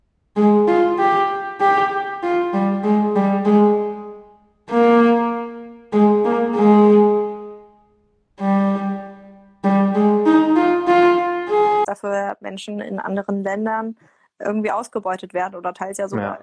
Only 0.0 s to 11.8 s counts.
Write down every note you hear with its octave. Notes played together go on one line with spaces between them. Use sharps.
G#3
F4
G4
G4
F4
G3
G#3
G3
G#3
A#3
G#3
A#3
G#3
G3
G3
G#3
D#4
F4
F4
G#4